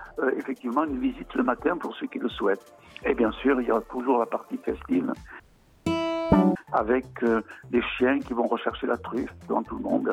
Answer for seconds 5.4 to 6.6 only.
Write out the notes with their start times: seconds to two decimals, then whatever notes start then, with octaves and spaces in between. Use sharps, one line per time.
5.86 E4
6.32 F#3 G3 D4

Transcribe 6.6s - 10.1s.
avec euh, des chiens qui vont rechercher la truffe devant tout le monde.